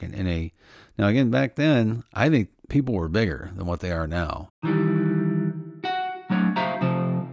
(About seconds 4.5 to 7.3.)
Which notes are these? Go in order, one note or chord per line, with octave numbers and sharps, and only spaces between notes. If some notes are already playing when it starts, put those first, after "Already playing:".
D#3 E3 G3
F#4 F#5
F#3 A3 D4 C#5
F#4 C5 E5 F5 A#5
C3 F3 C5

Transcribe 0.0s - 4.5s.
And in a now again back then, I think people were bigger than what they are now.